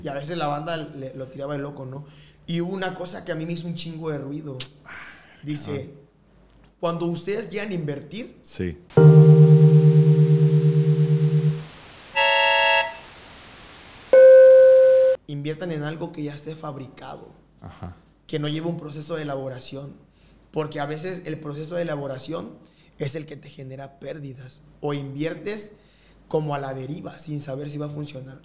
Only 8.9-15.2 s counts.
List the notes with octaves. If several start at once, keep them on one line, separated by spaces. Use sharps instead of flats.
D3 D#3 G4 A#4
C#5 E5 A5 A#5
C5